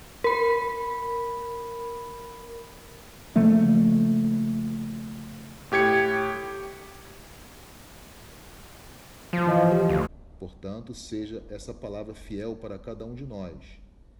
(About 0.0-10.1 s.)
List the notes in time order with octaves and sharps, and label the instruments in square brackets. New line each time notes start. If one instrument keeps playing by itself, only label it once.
[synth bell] A#4 B5
[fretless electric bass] C#3 F3 A3 A#3
[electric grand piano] A2 G4 G#6 C#7
[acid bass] F3
[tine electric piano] G#1 E3 D#5
G4
[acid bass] D2